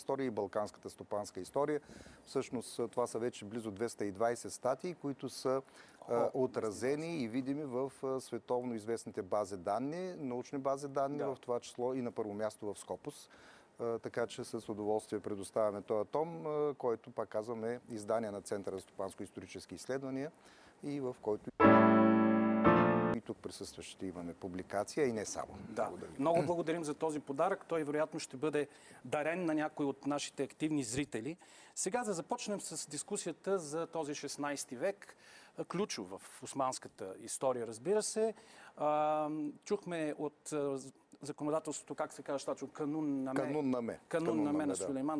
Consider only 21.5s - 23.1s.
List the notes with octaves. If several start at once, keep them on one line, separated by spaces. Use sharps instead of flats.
A2 G3 C#4 E4 A4
A#2 F3 A3 D4 A4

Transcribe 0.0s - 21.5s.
история и балканската стопанска история. Всъщност това са вече близо 220 статии, които са отразени и видими в световно известните бази данни, научни бази данни, да. в това число и на първо място в Скопус така че с удоволствие предоставяме този том, който, пак казвам, е издание на Центъра за стопанско-исторически изследвания и в който